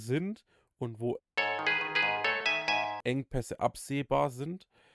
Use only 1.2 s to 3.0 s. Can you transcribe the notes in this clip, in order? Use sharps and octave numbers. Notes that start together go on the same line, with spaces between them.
G#2 A4 C#5
D#3
G#4 B4
D#3
G#4 B4
G#2
A3 A4 C#5
D#3 E5 G#5
G#2 E5 G#5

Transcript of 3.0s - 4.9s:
Engpässe absehbar sind.